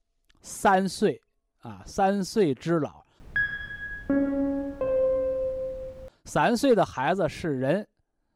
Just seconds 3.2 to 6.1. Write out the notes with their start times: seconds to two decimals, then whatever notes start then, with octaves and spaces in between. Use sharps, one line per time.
3.36 G#6
4.10 C#4
4.81 C5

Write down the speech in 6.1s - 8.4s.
三岁的孩子是人，